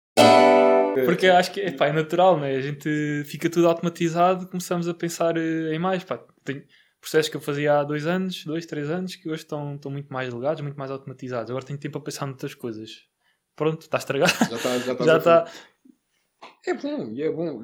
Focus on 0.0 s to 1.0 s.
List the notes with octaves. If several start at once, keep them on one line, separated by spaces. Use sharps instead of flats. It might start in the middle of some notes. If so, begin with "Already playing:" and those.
G3 B3 D4 E5 F#5